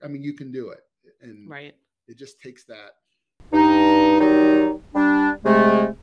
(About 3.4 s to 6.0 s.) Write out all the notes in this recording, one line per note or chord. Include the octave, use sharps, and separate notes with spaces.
G2 D#4
D#3 F#3 G3 D#4
G3 D4
C3 G#3 A3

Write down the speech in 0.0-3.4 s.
I mean, you can do it, and right. It just takes that